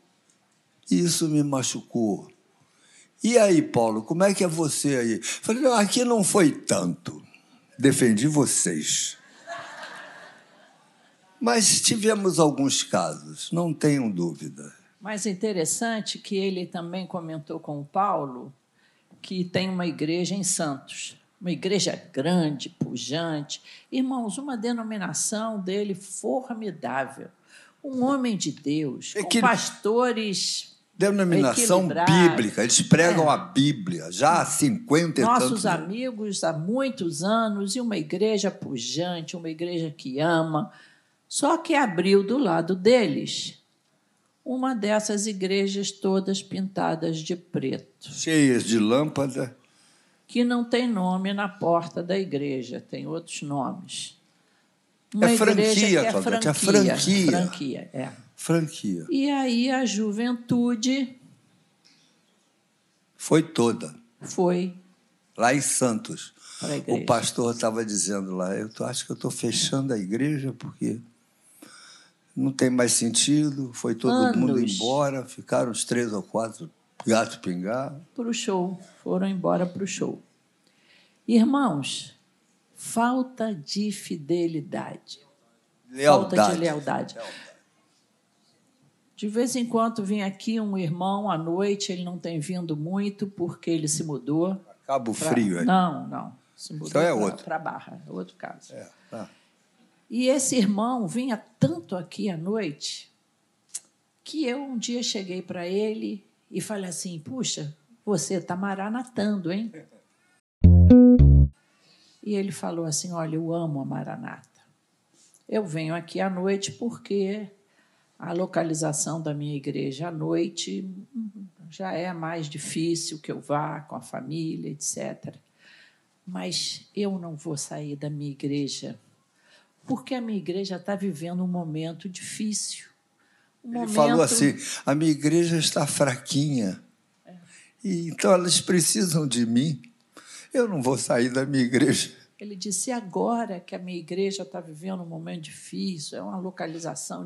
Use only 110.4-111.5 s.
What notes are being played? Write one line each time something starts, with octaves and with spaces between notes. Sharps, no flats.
F2
B3
C#2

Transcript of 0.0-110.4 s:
Isso me machucou. E aí, Paulo, como é que é você aí? Falei, não, aqui não foi tanto. Defendi vocês. Mas tivemos alguns casos, não tenham dúvida. Mas interessante que ele também comentou com o Paulo que tem uma igreja em Santos, uma igreja grande, pujante. Irmãos, uma denominação dele formidável. Um homem de Deus, É com pastores Denominação bíblica, eles pregam É. a Bíblia já há 50 e nossos amigos há muitos anos e uma igreja pujante, uma igreja que ama. Só que abriu do lado deles uma dessas igrejas todas pintadas de preto, Cheias de lâmpada. que não tem nome na porta da igreja, tem outros nomes. É franquia, é Claudete, é franquia. franquia. franquia, é. Franquia. E aí a juventude Foi toda. foi Lá em Santos. O pastor estava dizendo lá, eu acho que eu estou fechando a igreja porque não tem mais sentido, foi todo Anos. mundo embora, ficaram os três ou quatro gatos pingar. para o show, foram embora para o show. Irmãos, falta de fidelidade, falta Lealdade. de lealdade. De vez em quando vem aqui um irmão à noite, ele não tem vindo muito porque ele se mudou. Cabo pra- Frio aí. Não, não. Se mudou Então é outro. para Barra, é outro caso. É, tá. E esse irmão vinha tanto aqui à noite que eu um dia cheguei para ele e falei assim: Puxa, você está maranatando, hein?